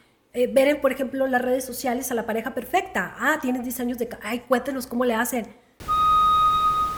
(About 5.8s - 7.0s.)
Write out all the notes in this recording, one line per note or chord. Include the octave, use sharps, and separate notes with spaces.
D#6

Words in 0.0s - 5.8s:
Eh, ver, en, por ejemplo, las redes sociales a la pareja perfecta. Ah, tienen 10 años de... Ay, cuéntenos cómo le hacen.